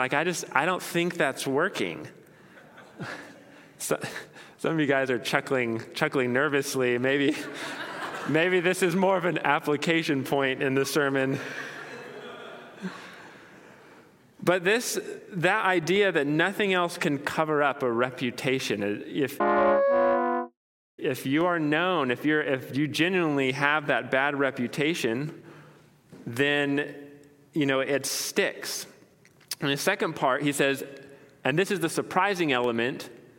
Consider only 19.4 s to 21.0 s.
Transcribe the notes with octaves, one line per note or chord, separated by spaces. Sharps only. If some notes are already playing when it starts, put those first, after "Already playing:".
Already playing: G#3 D4 F4
C#5
B3 F4